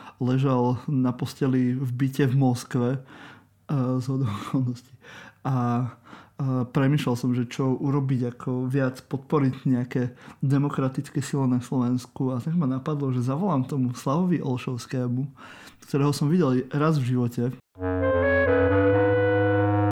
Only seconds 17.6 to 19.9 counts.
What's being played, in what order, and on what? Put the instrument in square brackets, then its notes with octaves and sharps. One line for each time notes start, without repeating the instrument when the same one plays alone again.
[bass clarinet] F#2
[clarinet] C5
[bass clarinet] F2
[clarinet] C#5
[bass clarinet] F#2 [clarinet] B4
[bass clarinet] G2
G#2
G#2